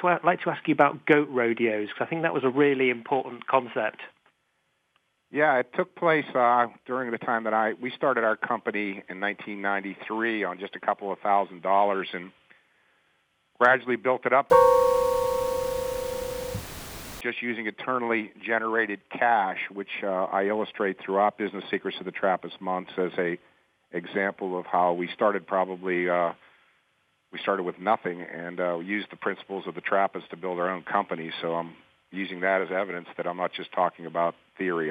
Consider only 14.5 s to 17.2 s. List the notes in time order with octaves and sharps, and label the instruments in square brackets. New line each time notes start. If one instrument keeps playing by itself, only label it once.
[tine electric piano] B4 C5 A#5 C#6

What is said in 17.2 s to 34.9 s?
just using internally generated cash, which uh, I illustrate throughout Business Secrets of the Trappist Monks as a example of how we started probably uh, we started with nothing and uh, used the principles of the Trappists to build our own company. So I'm using that as evidence that I'm not just talking about theory,